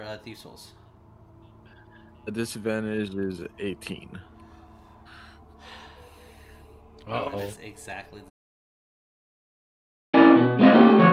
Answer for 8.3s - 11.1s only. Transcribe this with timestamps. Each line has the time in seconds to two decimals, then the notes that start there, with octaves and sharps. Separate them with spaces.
10.14 C#4 E4 A#4 D5 D#5 G#5
10.36 B2 B3
10.59 G#3 C4 D#4 F4 D#5
10.72 A#3 B3 C#4 D#4 F4 G4
10.85 A3 G4
10.98 D2 F3 C#5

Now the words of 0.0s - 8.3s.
uh, thief souls? The disadvantage is 18. Uh-oh. That's exactly